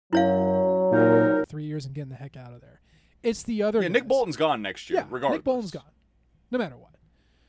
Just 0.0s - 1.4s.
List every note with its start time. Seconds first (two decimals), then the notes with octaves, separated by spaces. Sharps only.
0.13 F#2 F#3 E4 C#5 F5
0.91 C2 A#2 D#4 A#4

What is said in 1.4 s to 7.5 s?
three years and getting the heck out of there. It's the other. Yeah, Nick. Bolton's gone next year, Yeah, regardless. Nick Bolton's gone, no matter what.